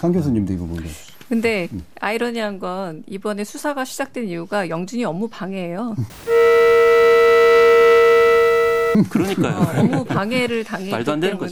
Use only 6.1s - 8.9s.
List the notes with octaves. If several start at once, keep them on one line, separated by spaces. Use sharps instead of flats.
A#4 E5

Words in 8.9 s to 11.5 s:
그러니까요. 어, 업무 방해를 당했기 말도 안 되는 거죠.